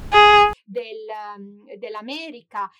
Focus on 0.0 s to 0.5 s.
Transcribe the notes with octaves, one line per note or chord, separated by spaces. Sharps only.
G#4